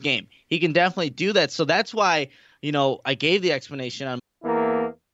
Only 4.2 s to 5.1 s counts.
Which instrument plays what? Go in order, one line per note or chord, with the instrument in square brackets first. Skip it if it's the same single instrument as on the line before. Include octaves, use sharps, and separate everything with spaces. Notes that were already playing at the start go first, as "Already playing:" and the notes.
[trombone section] E2 A#3 E4 A#4